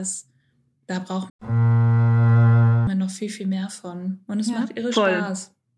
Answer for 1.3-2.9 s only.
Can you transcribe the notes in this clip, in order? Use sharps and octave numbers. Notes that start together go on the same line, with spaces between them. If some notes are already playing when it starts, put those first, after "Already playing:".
A#2